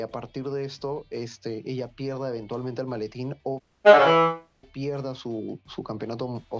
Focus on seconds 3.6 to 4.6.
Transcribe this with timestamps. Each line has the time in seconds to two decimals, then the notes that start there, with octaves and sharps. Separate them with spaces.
3.85 G#3
3.91 D3
3.98 C#3
4.04 E3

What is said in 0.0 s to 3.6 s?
a partir de esto este, ella pierda eventualmente el maletín o